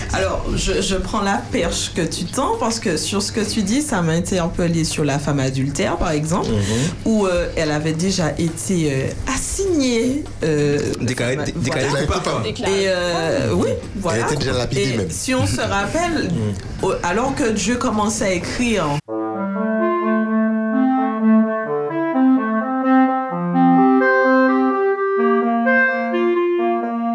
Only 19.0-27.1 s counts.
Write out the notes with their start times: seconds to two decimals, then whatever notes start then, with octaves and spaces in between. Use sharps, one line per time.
19.08 A2
19.32 G3
19.55 A3
19.79 F4
20.02 A3
20.25 A3
20.50 A3
20.73 C4
20.96 A3
21.20 A3
21.43 A3
21.66 D3
21.90 E4
22.14 C4
22.37 A3
22.61 C4
22.83 C4
23.07 C4
23.31 F3
23.54 C4
23.78 G4
24.01 C5
24.25 C4
24.48 G4
24.72 G4
24.95 G4
25.19 A#3
25.42 A#3
25.66 C5
25.88 A#3
26.12 F4
26.35 F4
26.59 A#3
26.83 A#3